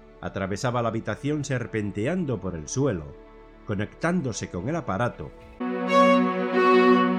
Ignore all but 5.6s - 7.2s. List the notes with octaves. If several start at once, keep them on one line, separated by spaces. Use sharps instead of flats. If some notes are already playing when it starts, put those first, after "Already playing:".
Already playing: F#3 B3
C#5
F#4